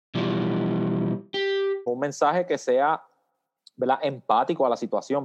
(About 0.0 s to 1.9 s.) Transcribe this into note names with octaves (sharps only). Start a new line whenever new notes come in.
B2 E3 F3 G3
G4